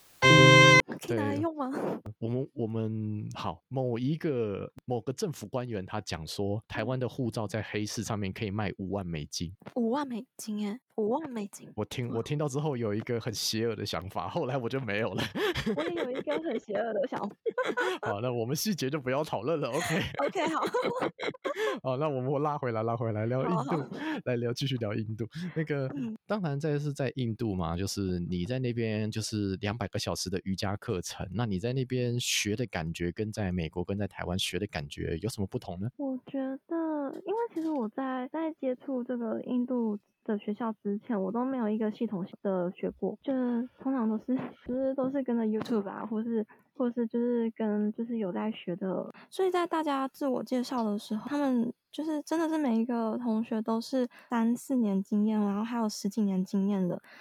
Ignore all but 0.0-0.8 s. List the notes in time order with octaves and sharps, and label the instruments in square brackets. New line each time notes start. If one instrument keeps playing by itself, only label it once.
[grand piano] C3 [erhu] C5
[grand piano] D#3
C3